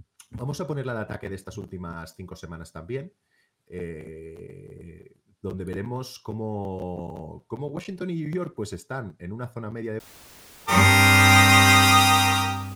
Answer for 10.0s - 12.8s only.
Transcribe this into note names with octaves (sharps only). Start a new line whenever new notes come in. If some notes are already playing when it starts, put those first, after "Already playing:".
G2 C4 G4 A#4 D#6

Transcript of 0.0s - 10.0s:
Vamos a ponerle al ataque de estas últimas cinco semanas también. Eh, donde veremos cómo, Washington y New York pues están en una zona media de